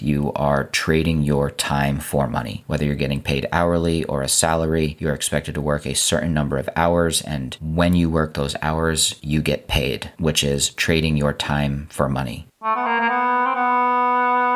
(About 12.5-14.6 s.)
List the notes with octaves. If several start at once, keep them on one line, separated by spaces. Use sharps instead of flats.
A3
B3
A#3
A#3
B3
C4
B3